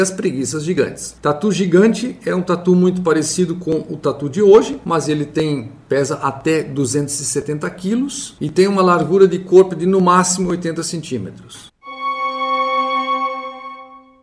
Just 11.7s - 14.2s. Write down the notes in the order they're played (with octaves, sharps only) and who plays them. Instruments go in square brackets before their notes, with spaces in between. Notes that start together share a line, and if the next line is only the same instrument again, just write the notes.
[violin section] C4 C#6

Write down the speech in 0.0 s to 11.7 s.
as preguiças gigantes. Tatu gigante é um tatu muito parecido com o tatu de hoje, mas ele tem pesa até 270 quilos e tem uma largura de corpo de no máximo 80 centímetros.